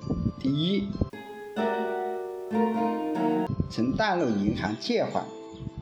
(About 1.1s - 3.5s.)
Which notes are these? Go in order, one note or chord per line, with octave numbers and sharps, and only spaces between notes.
G#4
F#4 G4 A#4 D5 E5 F#5
A3 F4 A#4
D#4 F4 A#4
D#3 F#3 A#3 E4